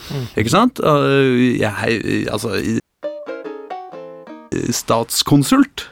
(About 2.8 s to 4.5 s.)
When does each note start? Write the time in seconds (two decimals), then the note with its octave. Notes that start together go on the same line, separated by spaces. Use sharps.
3.03 D#4 D5
3.26 C#4 E4 A#4 C5
3.44 C#4 D#4 G#4 A4
3.70 F#4 G4 F#5
3.92 E3 C4 A4
4.27 A#3 D#4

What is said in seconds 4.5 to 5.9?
statskonsult.